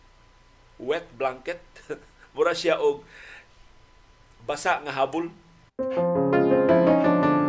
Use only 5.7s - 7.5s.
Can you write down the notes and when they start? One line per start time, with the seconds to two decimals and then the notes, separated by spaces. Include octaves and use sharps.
5.79 C4
5.97 F3
6.15 C#3
6.32 G#3 F4
6.51 C4
6.69 F3 E4
6.87 C#4 D#4
7.04 F3 D4
7.22 D3 D4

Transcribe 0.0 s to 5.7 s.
wet blanket. Mura siya og basa nga habol